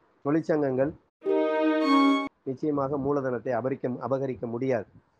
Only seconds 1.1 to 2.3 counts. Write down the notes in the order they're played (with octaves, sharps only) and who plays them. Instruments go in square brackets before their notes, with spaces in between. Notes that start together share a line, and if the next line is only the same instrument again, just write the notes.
[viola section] D#4 [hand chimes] G4 A#4
[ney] C#4 [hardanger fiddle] C#6